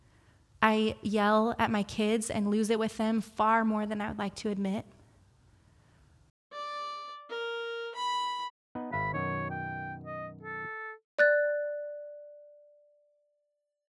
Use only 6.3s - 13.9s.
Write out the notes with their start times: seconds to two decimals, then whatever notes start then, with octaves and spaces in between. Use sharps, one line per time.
6.53 D5
7.30 A#4
7.95 B5
8.75 B3 D#4 B4
8.93 G#1 E5 F5 B5
9.14 F#2 B2 D#3 C#5
9.50 G5
10.05 D#5
10.43 A4
11.19 D5 F#6 A6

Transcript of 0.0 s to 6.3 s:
I yell at my kids and lose it with them far more than I would like to admit.